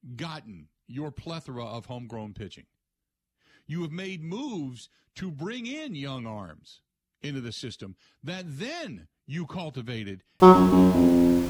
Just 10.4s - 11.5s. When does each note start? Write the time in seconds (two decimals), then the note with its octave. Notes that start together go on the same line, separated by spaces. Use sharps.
10.42 F#3
10.54 F#2
10.72 F#2
10.94 F2